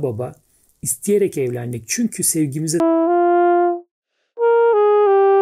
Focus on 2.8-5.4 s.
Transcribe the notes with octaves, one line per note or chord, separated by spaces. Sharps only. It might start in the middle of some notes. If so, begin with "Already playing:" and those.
Already playing: E4
F4
A#4
G#4
G4